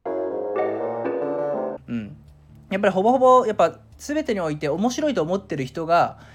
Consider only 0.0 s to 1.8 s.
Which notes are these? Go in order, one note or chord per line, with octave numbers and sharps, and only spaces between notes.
F#2 C#4 E4 G#4 C#5 F5
G#2
A2 G4 B4 D#5 F#5
A#2
C#4 F4 G#4 B4 D5
D3
D3
C3 A3 C4 D#4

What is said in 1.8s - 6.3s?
うん。やっぱりほぼほぼやっぱ全てにおいて面白いと思ってる人が